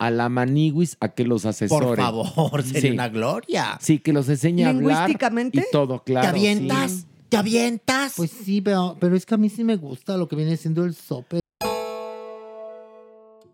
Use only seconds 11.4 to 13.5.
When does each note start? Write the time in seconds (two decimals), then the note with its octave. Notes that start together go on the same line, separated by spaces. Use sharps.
11.61 A3 B4 E5 G#5